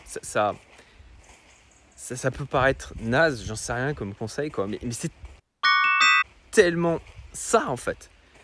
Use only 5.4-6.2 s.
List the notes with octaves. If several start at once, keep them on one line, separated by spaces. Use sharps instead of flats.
C#6 D6 F#6 A#6 C#7
E7
D#6 G6 B6 D#7 E7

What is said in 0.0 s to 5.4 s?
Ça, ça, ça, peut paraître naze, j'en sais rien comme conseil, quoi, mais c'est